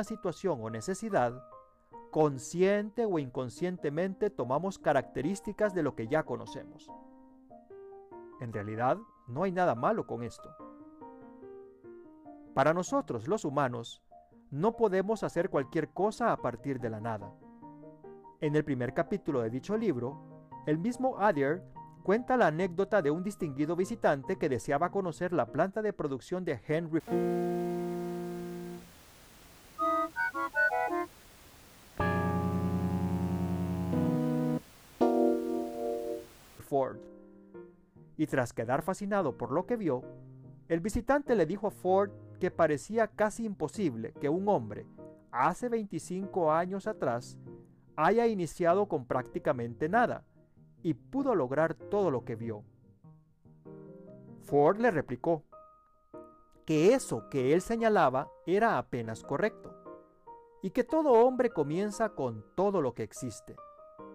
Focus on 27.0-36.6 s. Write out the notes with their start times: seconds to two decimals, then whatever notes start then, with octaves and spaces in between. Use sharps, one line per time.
27.07 F3 A#3
29.79 D#4 E4 E5 D#6
30.16 F#5 A#5 F#6 G6
30.33 C#4 E4 C#6 F6
30.53 D5 D#5 A5 F#6
30.70 B4 E5 F#5 G#5
30.88 D#4 F4 F5
32.00 B1 F#2 F3 G#4 D5
33.93 D#3 B3
35.01 B3 E4 F#4 A#4 D5 F5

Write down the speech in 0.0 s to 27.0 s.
situación o necesidad, consciente o inconscientemente tomamos características de lo que ya conocemos. En realidad, no hay nada malo con esto. Para nosotros, los humanos, no podemos hacer cualquier cosa a partir de la nada. En el primer capítulo de dicho libro, el mismo Adair cuenta la anécdota de un distinguido visitante que deseaba conocer la planta de producción de Henry